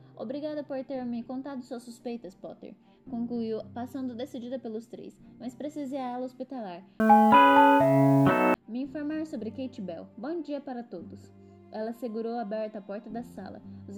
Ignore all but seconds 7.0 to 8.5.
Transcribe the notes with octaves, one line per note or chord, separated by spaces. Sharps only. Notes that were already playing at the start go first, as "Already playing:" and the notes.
Already playing: A3
G#5
C#4 G#4 B4 B5
A5
C#3 E5
F#3 B3 D#4 A4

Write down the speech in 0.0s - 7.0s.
obrigada por ter me contado suas suspeitas, Potter. Concluiu, passando decidida pelos três. Mas precisei a ela hospitalar.